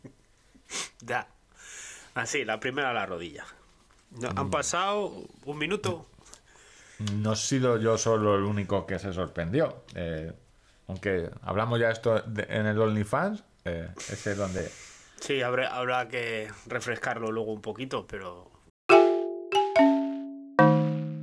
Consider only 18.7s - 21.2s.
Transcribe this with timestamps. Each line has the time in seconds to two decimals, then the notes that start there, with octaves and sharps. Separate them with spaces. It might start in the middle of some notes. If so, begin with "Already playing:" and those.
18.89 F4 G4 A4 E5 G5 G#5
19.52 G4 G#5
19.76 C#4 E5
20.59 D#3 A3 D#4